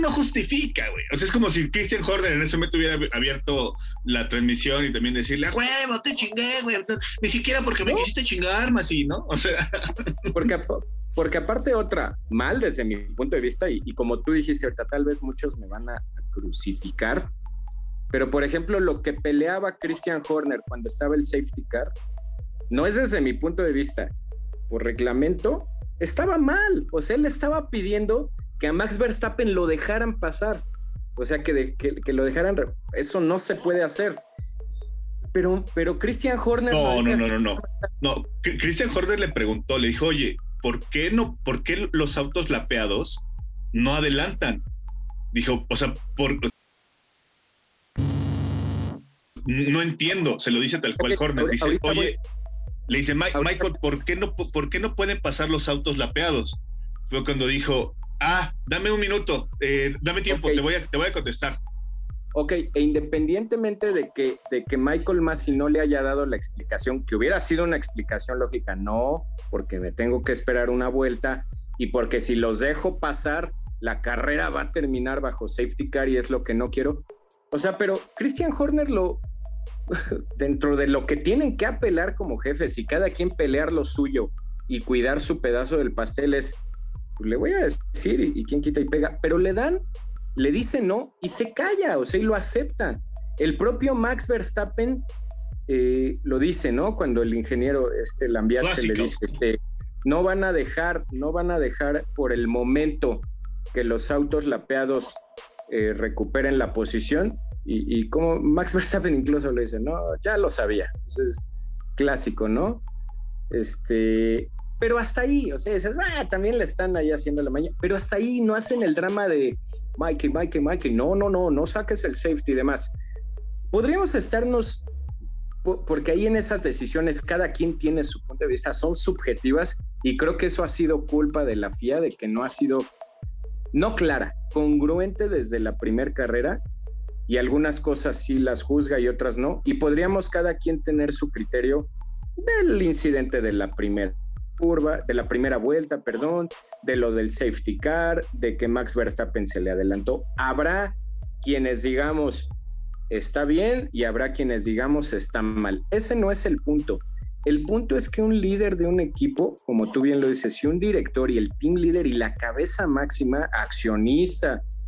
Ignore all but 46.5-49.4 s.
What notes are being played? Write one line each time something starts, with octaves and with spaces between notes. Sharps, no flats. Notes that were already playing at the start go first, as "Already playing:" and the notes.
D2 G2 C#3 C#4